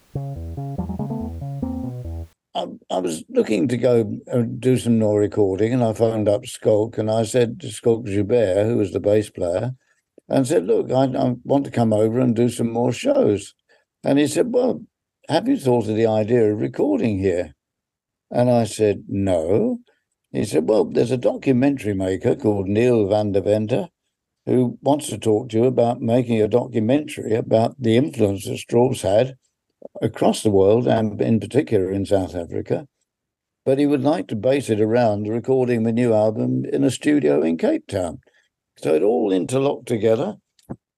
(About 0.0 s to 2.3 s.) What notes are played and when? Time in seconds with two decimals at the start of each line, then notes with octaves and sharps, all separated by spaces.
0.15 C#3
0.36 E2
0.57 C#3
0.78 E2 F3 G3
0.89 F#3 G#3
0.99 C#3 G#3 A#3
1.10 A3 B3
1.20 E2
1.41 C#3
1.62 E2 A#3 C4
1.83 B2
2.04 E2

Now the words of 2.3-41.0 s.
I, I, was looking to go and do some more recording, and I phoned up Schalk and I said to Schalk Joubert, who was the bass player, and said, Look, I, I want to come over and do some more shows. And he said, Well, have you thought of the idea of recording here? And I said, No. He said, Well, there's a documentary maker called Neil van der Venter who wants to talk to you about making a documentary about the influence that Strawbs had across the world and in particular in South Africa. But he would like to base it around recording the new album in a studio in Cape Town. So it all interlocked together.